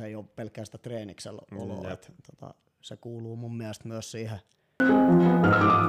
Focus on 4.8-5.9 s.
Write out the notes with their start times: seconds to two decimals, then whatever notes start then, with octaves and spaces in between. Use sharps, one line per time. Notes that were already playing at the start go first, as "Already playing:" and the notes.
Already playing: C4 F#6
4.89 G#3
5.08 F3
5.26 B3
5.43 G#2 F6
5.53 E6
5.61 G#2 D6
5.70 D#6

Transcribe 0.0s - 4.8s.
ei ole pelkkää sitä treeniksellä Mm, oloa, jep. että tota, se kuuluu mun mielestä myös siihen,